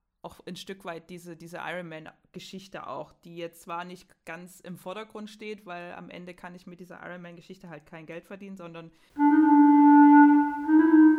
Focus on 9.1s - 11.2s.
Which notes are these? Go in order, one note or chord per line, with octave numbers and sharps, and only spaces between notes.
D4
D#4
D4
D#4
E4
D#4